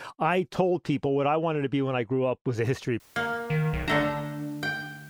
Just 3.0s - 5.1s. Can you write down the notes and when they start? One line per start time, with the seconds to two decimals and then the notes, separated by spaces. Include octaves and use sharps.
3.16 A#3
3.50 D#3
3.73 B1
3.88 D3 A3 D4 A#5
4.63 G5